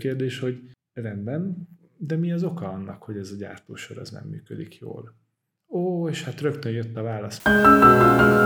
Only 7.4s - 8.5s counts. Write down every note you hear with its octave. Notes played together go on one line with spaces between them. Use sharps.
G#3 G6
C#4 E6
B2 E6
F4 E6
G#3 F6